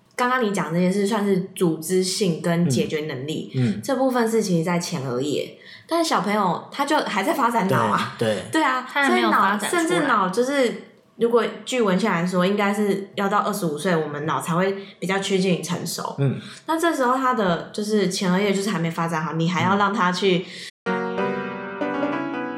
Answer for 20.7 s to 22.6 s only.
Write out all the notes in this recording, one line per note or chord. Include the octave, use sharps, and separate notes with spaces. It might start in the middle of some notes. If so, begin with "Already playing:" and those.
F#3 A#3
G3 B3
B3 D4
C#4
D4
C#4 E4
B3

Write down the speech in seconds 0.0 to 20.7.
刚刚你讲这件事，算是组织性跟解决能力、嗯，这部分是其实在前额叶，但是小朋友他就还在发展对脑啊，对，对。啊，所以脑甚至脑就是。如果据文献来说，应该是要到二十五岁，我们脑才会比较趋近于成熟。嗯，那这时候他的就是前额叶就是还没发展好，你还要让他去